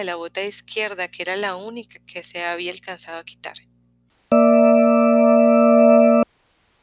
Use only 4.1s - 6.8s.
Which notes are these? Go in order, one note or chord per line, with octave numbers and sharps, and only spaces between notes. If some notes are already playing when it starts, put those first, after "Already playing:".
A#3 D5 E5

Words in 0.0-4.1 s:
la bota izquierda que era la única que se había alcanzado a quitar,